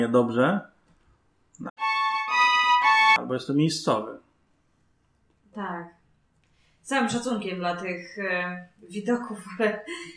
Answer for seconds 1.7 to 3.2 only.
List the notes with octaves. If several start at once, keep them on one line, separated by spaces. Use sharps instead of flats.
A5 C#6
B5 D#6
A5 C#6